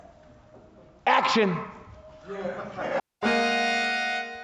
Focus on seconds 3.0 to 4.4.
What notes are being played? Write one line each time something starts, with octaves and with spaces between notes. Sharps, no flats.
G#3 A#3 D#5 F5 F#5